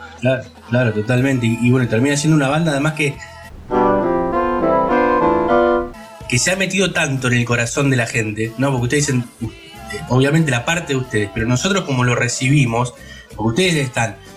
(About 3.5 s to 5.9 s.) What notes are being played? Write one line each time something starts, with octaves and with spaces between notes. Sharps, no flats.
B2 G3 D4
F3 C4 E4 G4
B3 F4 A4 C5
E3 G3 C4 E4 A4
B3 D4 F4 C5
E3 A3 D4 F4
B3 F4 B4 D5